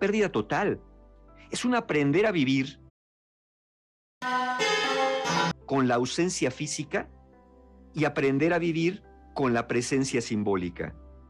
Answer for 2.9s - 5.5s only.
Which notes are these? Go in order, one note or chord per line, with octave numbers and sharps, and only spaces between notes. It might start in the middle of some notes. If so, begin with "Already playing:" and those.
B3
C4 G#4 A4
C4
E2 C#3 A#3